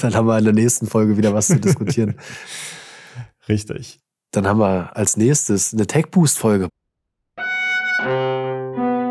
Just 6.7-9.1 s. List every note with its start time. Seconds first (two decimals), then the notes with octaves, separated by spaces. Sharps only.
7.39 F#5
8.02 C3
8.74 B3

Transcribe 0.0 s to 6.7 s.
Dann haben wir in der nächsten Folge wieder was zu diskutieren. Richtig. Dann haben wir als nächstes eine Tech Boost Folge.